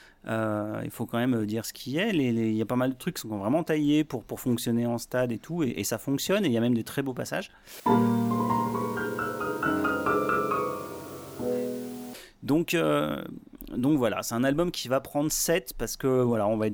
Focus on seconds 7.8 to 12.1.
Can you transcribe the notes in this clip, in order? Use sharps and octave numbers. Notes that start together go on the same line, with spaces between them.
A#2 G3 A#3 A5 B5
C6
B5
A#5 C6
C6
B5 C#6
F6 G6
E6 F#6
D#6 F6
F#2 D#3 G#3 E6 F#6
D#6 F6
D6 E6
D6 E6
C#6 D#6
B2 G#3 B3